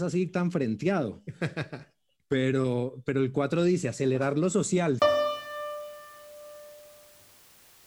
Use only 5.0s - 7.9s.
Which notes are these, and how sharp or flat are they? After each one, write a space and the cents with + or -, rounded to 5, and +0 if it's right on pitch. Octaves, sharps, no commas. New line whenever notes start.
D5 +15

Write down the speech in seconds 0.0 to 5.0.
así tan frenteado. Pero, pero el 4 dice acelerar lo social.